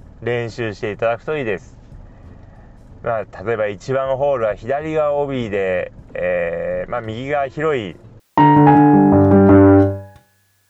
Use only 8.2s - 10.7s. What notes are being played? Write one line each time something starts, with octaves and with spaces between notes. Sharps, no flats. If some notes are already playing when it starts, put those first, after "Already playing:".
D3 A#5
D3
G#5
D3
G3
G2
G3
G2